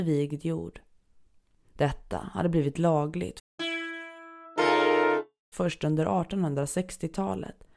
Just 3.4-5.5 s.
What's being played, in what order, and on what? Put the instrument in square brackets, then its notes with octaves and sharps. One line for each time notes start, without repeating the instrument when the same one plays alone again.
[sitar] E4
[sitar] C#3 A3 A4 [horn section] D#4 F4 A#4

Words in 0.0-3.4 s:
vigd jord. Detta hade blivit lagligt